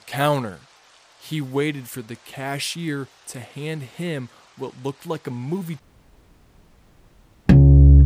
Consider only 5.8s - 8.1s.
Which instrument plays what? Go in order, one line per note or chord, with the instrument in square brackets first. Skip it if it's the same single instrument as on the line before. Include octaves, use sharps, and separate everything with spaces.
[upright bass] C#2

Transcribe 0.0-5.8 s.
counter. He waited for the cashier to hand him what looked like a movie